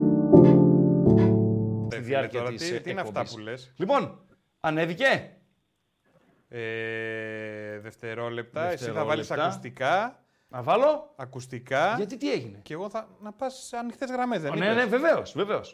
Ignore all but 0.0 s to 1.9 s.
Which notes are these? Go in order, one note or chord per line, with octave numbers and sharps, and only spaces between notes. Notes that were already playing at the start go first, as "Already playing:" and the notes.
Already playing: D#3 F#3 A3 D4
C#3 F3 A3 D4 G4
A2 F#3 A3